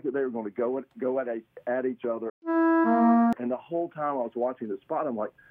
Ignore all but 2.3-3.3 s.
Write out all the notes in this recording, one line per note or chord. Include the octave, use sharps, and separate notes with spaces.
E4
A#3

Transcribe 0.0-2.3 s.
that they were going to go at, go at at each other,